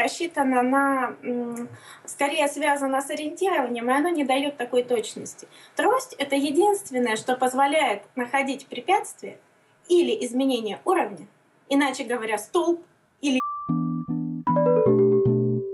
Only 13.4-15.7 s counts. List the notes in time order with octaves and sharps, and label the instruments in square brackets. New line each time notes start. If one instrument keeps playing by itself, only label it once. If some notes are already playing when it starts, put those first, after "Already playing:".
Already playing: [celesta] D6
[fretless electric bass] E3 B3 D4
E3 B3 D4
[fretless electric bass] E3 B3 D4 [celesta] B5
[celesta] D5
B4
A4
[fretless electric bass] B2 A3 D4 [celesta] G4
[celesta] G4
G4
[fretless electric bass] B2 A3 D4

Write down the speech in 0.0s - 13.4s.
рассчитано на, скорее связано с ориентированием, и оно не дает такой точности. Трость— это единственное, что позволяет находить препятствия или изменение уровня, иначе говоря, столб или